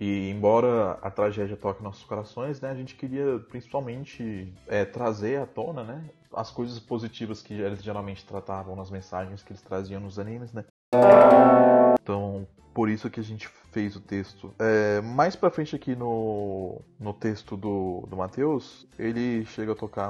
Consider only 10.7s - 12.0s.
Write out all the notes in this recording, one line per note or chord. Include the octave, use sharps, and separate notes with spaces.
B2
G3
A3
C3
B2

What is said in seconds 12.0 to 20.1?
Então, por isso que a gente fez o texto. É, mais pra frente aqui no, no texto do, do Matheus, ele chega a tocar